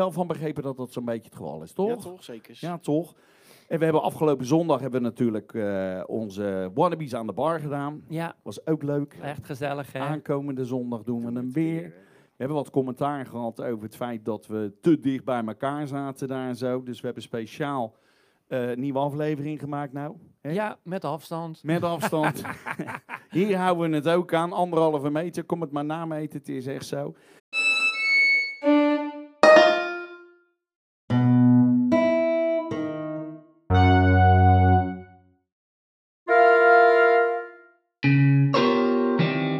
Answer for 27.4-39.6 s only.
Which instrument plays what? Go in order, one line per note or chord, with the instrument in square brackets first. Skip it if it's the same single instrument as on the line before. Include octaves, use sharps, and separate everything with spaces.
[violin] E6
C#7
D4
[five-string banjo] D#5
F4
[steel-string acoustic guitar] B2
E4
D#3
[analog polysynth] F#2 F#5
[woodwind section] E4 F4 A#4 F5
[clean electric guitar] C#3
B3 F4 G4 A#4 C5 C#5
D#3 E3 G3 C4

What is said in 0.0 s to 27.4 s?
wel van begrepen dat dat zo'n beetje het geval is, toch? Ja, toch? Zeker. Ja, toch? En we hebben afgelopen zondag hebben we natuurlijk eh, onze wannabes aan de bar gedaan. ja, Was ook leuk. echt gezellig hè. Aankomende zondag doen we hem weer. We hebben wat commentaar gehad over het feit dat we te dicht bij elkaar zaten daar en zo. Dus we hebben speciaal eh, een nieuwe aflevering gemaakt nou. Hè? Ja, met afstand. Met afstand. Hier houden we het ook aan. Anderhalve meter. Kom het maar nameten. Het is echt zo.